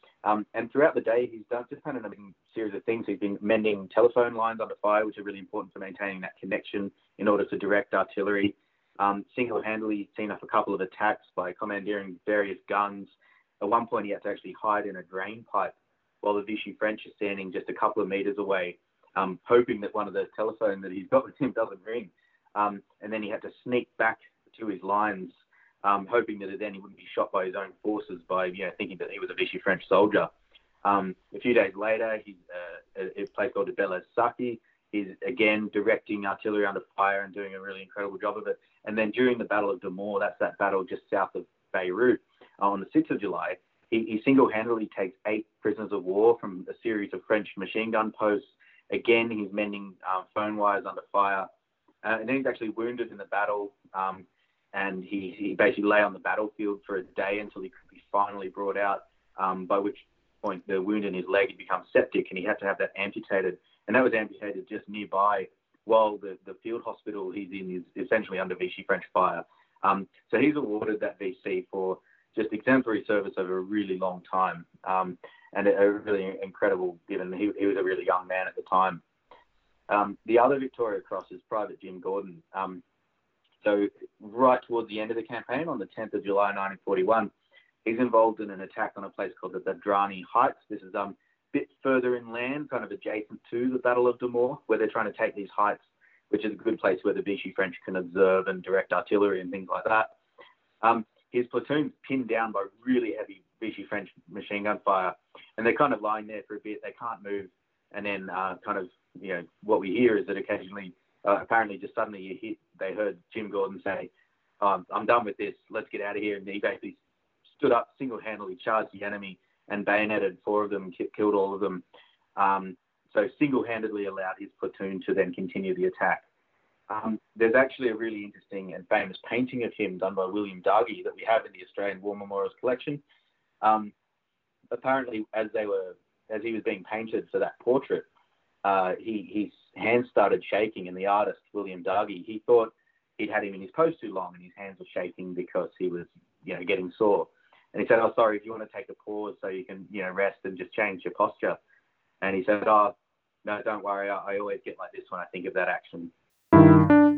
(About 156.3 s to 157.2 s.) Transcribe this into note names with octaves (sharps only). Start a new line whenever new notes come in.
G2 D#3 E4
D4